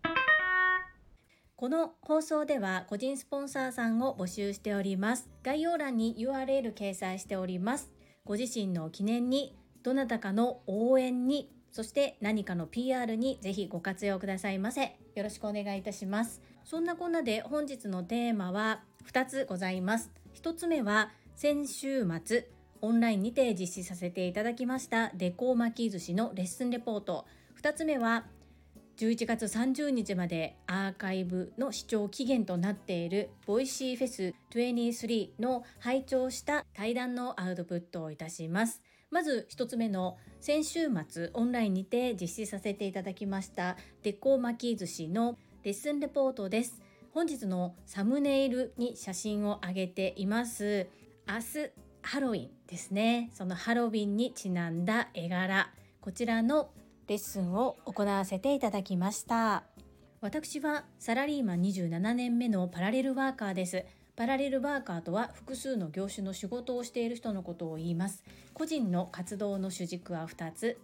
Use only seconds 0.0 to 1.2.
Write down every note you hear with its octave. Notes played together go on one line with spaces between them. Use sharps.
E4
C5
D#5
F#4